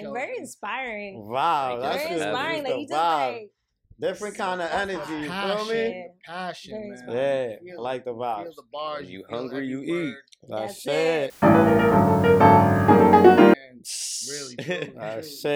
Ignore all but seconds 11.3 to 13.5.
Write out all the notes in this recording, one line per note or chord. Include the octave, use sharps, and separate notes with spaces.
A1 G2 E3 D5
B4
A#4
A#4
G#1 F#2 D3 A4
A4
A#4
G#1 F#2 D3 A4
F#2 D#3 G3 A#3 G#4
A4
G#4
F#4
D#3 G3 A#3 F4